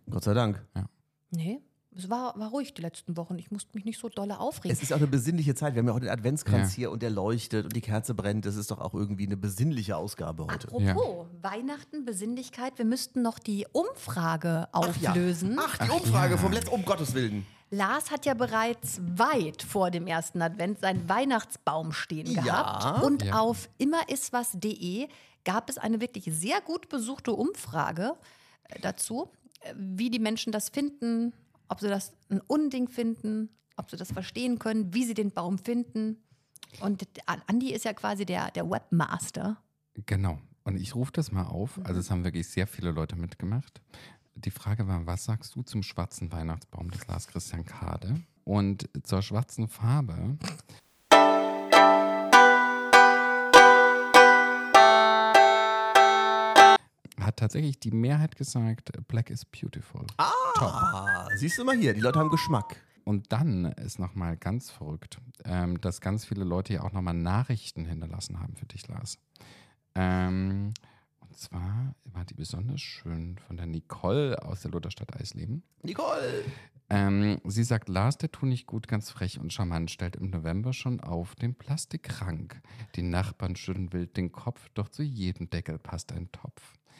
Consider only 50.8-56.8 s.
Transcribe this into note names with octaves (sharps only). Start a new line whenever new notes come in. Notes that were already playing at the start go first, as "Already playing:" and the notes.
G3 D4 A4 E5
G3 D4 A4 E5
B3 G4 B4
B3 G4 B4
B3 G4 B4
B3 G4 B4
A3 G4 E5
A3 G4 E5
A3 G4 E5
A3 G4 E5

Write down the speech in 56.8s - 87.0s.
hat tatsächlich die Mehrheit gesagt, Black is beautiful. Ah, siehst du mal hier, die Leute haben Geschmack. Und dann ist nochmal ganz verrückt, ähm, dass ganz viele Leute ja auch nochmal Nachrichten hinterlassen haben für dich, Lars. Ähm, und zwar war die besonders schön von der Nicole aus der Lutherstadt Eisleben. Nicole. Ähm, sie sagt, Lars, der tut nicht gut, ganz frech und charmant, stellt im November schon auf den Plastikkrank. Die Nachbarn schütteln wild den Kopf, doch zu jedem Deckel passt ein Topf.